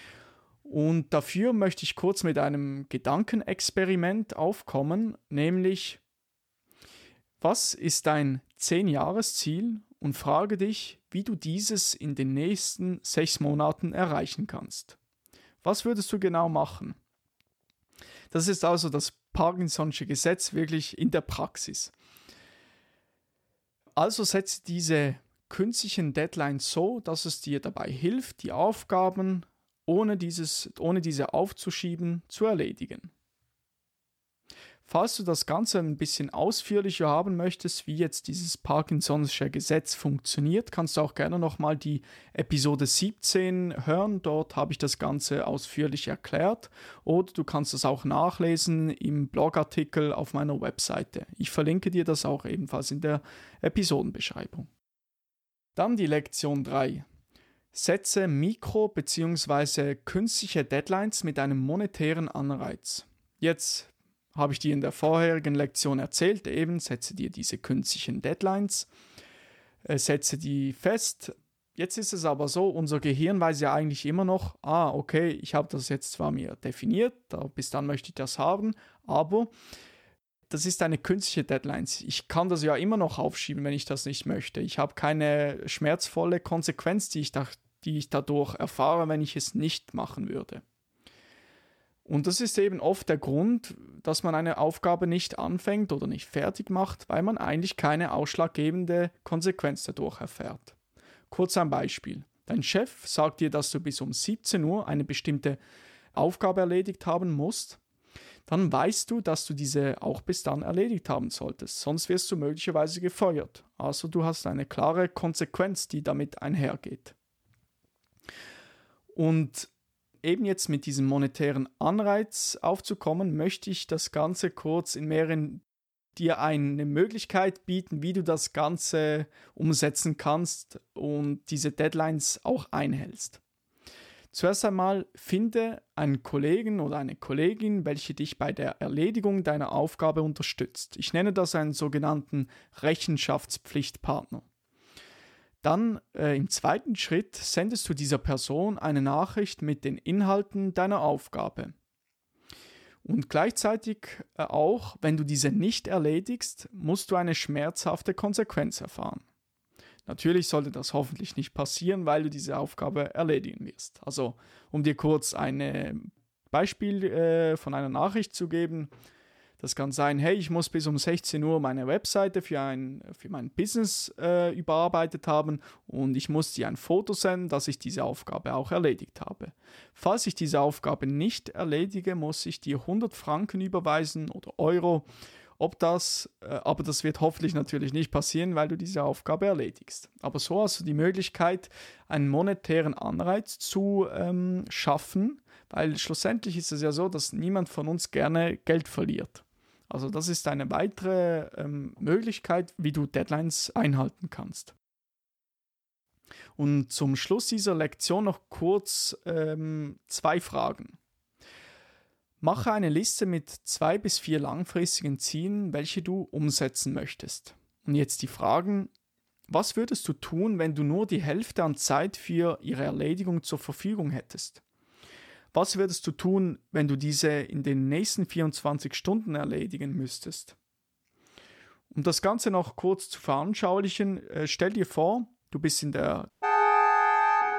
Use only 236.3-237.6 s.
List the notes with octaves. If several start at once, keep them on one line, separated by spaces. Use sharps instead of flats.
G#4 F#5 G5 A5